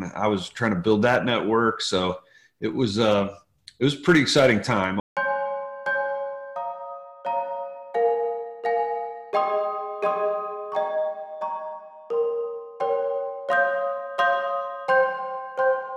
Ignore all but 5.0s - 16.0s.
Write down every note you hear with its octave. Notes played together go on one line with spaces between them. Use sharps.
C#5 G#5 C6 G6
C#5 G#5 C6 G6
C#5 F5 A#5 D#6
C#5 F5 A#5 D#6
A#4 F5 G#5
A#4 F5 G#5
G#4 D#5 G5 C6 D#6
G#4 D#5 G5 C6 D#6
D#5 G5 A#5 C#6
D#5 G5 A#5 C#6
A#4 C#5 G5 C6
A#4 C#5 G5 C6
C#5 F5 C6 D#6 G6
C#5 F5 C6 D#6 G6
C5 G5 C6 G6
C5 G5 C6 G6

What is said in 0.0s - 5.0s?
I was trying to build that network. So it was uh it was a pretty exciting time.